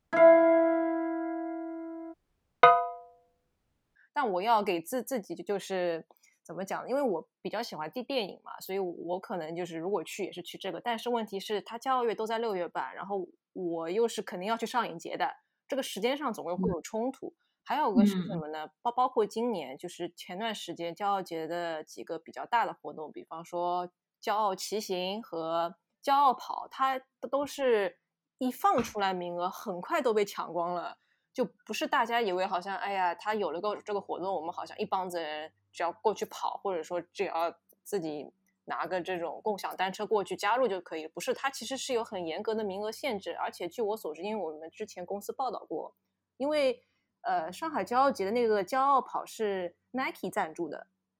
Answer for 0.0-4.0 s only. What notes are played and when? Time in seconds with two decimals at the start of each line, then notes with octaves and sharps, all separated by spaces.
0.13 E4 F5
2.63 B4 F5 B5 D#6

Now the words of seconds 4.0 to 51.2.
但我要给自自己就是怎么讲？因为我比较喜欢电电影嘛，所以我可能就是如果去也是去这个。但是问题是，它骄傲月都在六月办，然后我又是肯定要去上影节的，这个时间上总归会有冲突。还有个是什么呢？包包括今年，就是前段时间骄傲节的几个比较大的活动，比方说骄傲骑行和骄傲跑，它都是一放出来名额，很快都被抢光了。就不是大家以为好像，哎呀，他有了个这个活动，我们好像一帮子人只要过去跑，或者说只要自己拿个这种共享单车过去加入就可以。不是，它其实是有很严格的名额限制，而且据我所知，因为我们之前公司报道过，因为。呃，上海骄傲节的那个骄傲跑是 Nike 赞助的，